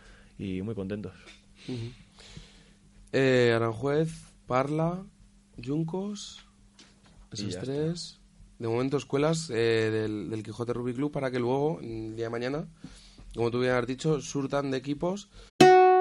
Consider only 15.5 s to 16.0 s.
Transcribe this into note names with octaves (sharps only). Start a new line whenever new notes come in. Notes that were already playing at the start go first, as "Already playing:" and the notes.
F#4